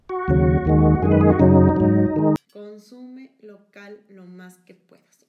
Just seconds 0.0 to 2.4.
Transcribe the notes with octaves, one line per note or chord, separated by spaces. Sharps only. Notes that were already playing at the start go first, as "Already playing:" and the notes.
F#4
D#2 C#3 F#3
D#2 D#3 G#3
F#2 D#3 G#3 G#4
B4
G#4
F#4
F#2 C#3 F#3 D#4
G#2 F#3
D#3 G#3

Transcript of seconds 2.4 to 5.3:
Consume local lo más que puedas.